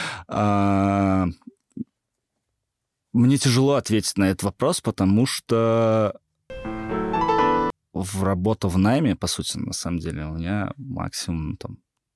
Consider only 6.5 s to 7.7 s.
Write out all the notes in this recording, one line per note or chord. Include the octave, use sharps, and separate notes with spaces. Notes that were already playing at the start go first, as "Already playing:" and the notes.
Already playing: C5
A2
F#3 A3 E4
E3 A5
B5
A4 A5
B3 D4 B4 B5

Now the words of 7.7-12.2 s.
в работу в найме, по сути, на самом деле, у меня максимум там